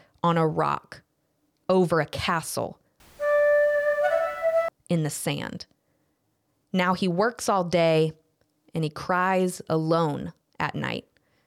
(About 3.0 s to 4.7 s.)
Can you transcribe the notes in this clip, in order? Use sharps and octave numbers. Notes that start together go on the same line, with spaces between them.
D5
F#5
E5
E5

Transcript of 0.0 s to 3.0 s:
on a rock over a castle